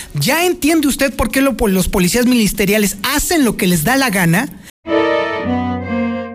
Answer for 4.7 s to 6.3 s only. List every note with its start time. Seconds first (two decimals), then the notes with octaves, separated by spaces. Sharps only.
4.87 E4 A4 A#4 D5 D#5
5.43 F#2 B3
5.81 A#3 C5